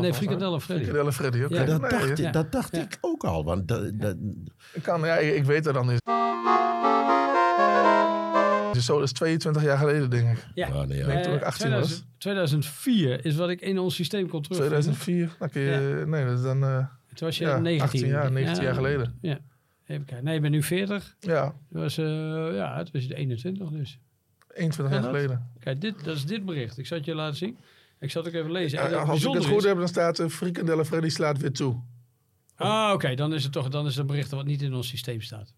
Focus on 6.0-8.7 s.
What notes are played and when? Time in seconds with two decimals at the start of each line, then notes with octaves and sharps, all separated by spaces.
6.07 A#3 G4
6.32 F4
6.45 F#4 G#4
6.58 A#3
6.82 C#4 G4 A4
7.08 F4 G#4 A#4
7.27 C#5
7.33 F4 A#4 C5
7.58 G#3 C#5
7.67 C5
7.74 B4 C#5
7.83 E4 A#4 C5
8.08 G#3
8.34 G#3 C5 D5
8.52 C5